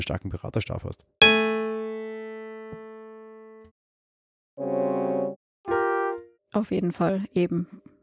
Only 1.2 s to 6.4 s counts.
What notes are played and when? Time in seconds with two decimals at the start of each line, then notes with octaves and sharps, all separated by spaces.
1.22 A3 G#5
4.59 C#3 G3 C4 F#4 C5 C#5
5.68 F4 G4 A#4